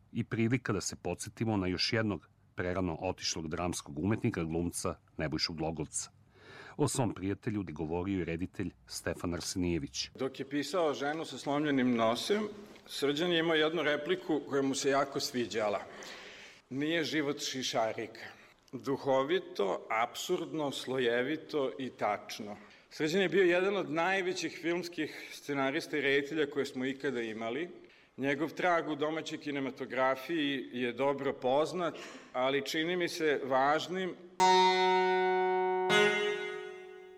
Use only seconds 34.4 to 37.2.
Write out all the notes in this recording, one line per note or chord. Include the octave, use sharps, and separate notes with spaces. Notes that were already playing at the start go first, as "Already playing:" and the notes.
Already playing: F#3
G#3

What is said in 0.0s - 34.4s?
I prilika da se podsjetimo na još jednog prerano otišlog dramskog umetnika, glumca Nebojšu Glogovca. O svom prijatelju govorio i reditelj Stefan Arsenijević. Dok je pisao ženu sa slomljenim nosem, Srđan je imao jednu repliku koja mu se jako sviđala. Nije život šišarika. Duhovito, absurdno, slojevito i tačno. Srđan je bio jedan od najvećih filmskih scenarista i reditelja koje smo ikada imali. Njegov trag u domaćoj kinematografiji je dobro poznat, ali čini mi se važnim